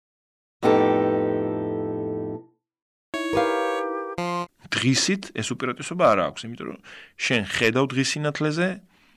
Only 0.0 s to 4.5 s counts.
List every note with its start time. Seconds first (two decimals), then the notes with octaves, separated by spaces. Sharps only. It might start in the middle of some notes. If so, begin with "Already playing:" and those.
0.63 F2 A2 B3 D#4 G4 A4
3.14 D#4 E4 C#5
3.33 G4 A#4 B4 F5
4.18 F3 C6 C7